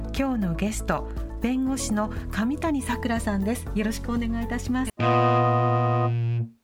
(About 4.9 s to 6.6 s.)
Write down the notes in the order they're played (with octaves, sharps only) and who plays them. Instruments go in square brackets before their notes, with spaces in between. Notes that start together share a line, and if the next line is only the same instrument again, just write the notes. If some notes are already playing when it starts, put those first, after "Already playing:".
[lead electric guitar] A#2 [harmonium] B3 F4 D#5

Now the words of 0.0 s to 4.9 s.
今日のゲスト弁護士の上谷さくらさんです。よろしくお願いいたします。